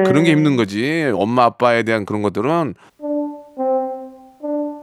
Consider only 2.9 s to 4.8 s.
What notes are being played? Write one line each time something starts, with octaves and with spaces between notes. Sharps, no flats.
D4
C4
D4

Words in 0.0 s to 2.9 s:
그런 게 힘든 거지. 엄마 아빠에 대한 그런 것들은